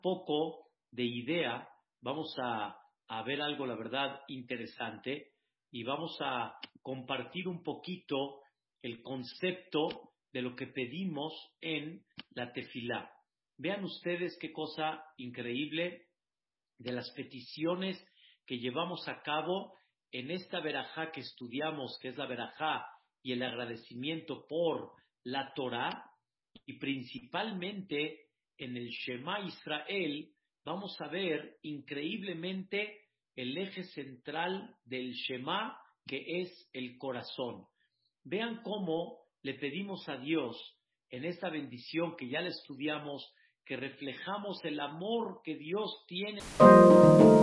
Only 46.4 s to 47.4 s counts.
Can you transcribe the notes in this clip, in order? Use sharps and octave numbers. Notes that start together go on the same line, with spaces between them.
F3 G3 A#3 C5 D#5
D#4
D#3
A3 D#4 A#4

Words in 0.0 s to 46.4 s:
poco de idea, vamos a, a ver algo, la verdad, interesante y vamos a compartir un poquito el concepto de lo que pedimos en la tefilá. Vean ustedes qué cosa increíble de las peticiones que llevamos a cabo en esta verajá que estudiamos, que es la verajá y el agradecimiento por la Torah, y principalmente en el Shema Israel, vamos a ver increíblemente el eje central del Shema, que es el corazón. Vean cómo le pedimos a Dios en esta bendición que ya le estudiamos que reflejamos el amor que Dios tiene